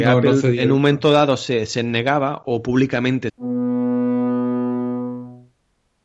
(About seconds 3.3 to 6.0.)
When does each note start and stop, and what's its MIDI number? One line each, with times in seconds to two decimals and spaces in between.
3.41 5.46 47
3.41 5.46 59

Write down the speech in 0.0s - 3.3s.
Apple en un momento dado se, se, negaba o públicamente